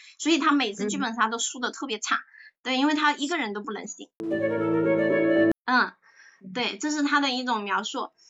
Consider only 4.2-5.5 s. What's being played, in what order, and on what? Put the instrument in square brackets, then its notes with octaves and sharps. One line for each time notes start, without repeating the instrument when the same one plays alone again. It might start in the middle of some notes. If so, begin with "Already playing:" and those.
Already playing: [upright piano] E3 A3 E4
[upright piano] A2 [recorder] D5
[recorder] C#5
A#4
[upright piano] E3 [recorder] A4
[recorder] A#4
[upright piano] A3 [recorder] C#5
[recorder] D5
[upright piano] E4 [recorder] C#5
[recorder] D5
[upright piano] A2